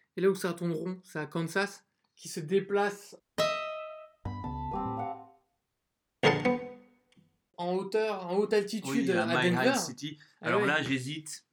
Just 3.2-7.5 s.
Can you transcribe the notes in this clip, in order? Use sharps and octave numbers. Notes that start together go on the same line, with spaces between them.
D#5 E5
G2 B3 B5
C#2 C#3 B3 A5
D#1 G3 A#3 C4 G4 B4
A2
F5 F#5
A#1 D3 G#4 A#4 F#5 A5
B3